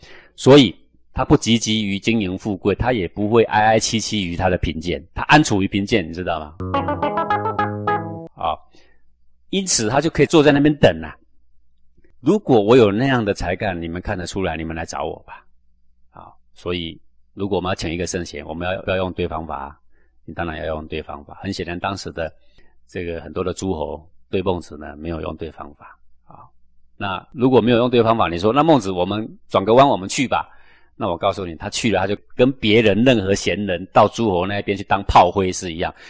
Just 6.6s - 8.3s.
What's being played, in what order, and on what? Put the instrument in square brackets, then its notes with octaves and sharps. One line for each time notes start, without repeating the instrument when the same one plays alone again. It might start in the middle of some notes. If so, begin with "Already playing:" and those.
Already playing: [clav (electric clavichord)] F#2
E3 C#4
D4
G#3 D4
E4
G#2 G#4
A4
G#2 G#4
E3 G#4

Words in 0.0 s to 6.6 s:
所以他不汲汲于经营富贵，他也不会哀哀戚戚于他的贫贱，他安处于贫贱，你知道吗？